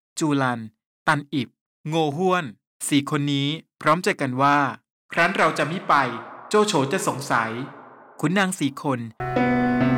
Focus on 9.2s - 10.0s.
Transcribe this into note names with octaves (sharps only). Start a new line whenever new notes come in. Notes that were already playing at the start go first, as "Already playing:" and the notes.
Already playing: C3 F#4
B3
C3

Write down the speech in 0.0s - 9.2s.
จูลันตันอิบโงห้วนสี่คนนี้พร้อมใจกันว่าครั้นเราจะมิไปโจโฉจะสงสัยขุนนางสี่คน